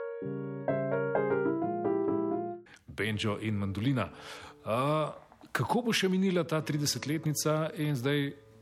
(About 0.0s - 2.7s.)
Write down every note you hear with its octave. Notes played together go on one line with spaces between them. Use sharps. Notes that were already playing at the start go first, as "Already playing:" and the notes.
Already playing: A#4 C#5
C#3 G3
C#3 G3 C5 E5
A#4 C#5
C#3 G3 G#4 C5
G4 A#4
E4
A#2 F3 G#3 F4
E4 G4
A#2 F3 G#3 E4 G4
F4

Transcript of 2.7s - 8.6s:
Benjo in mandolina. Uh, kako bo še minila ta 30-letnica in zdaj,